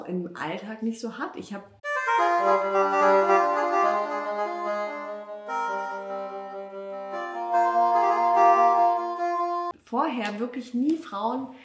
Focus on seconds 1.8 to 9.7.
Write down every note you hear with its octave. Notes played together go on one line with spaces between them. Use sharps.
D5
C5
A#4
F4 G#4
G3
G#4
G3
G4
D4
G4
G3 G#4
F4
G4
D4
G#4
F4
G4
G#3 G#4
D4
G#4
G#3
G#4
F4
G#3 G#4
D4
G#3
G#3
C4 A#4
G3
G3
C4
G3
G3
G3
C4
F4 D5
A#3
F4 C5
A#3
F4 G#4
G4
G#4
A#3
F4 G4
A#3
F4
F4
F4
F4